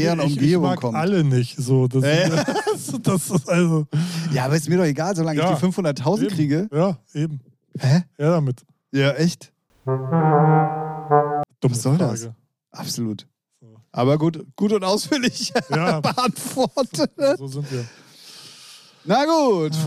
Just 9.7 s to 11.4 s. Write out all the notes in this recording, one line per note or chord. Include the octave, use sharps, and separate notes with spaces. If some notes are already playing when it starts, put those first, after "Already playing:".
C3
E3
D#3
D3
D#3
D3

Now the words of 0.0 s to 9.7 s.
näheren ich, Umgebung ich mag kommt. alle nicht. So, das, Ja. das ist also. Ja, aber ist mir doch egal, solange Ja, ich die 500.000 eben. kriege. Ja, eben. Hä? Ja, damit. Ja, echt?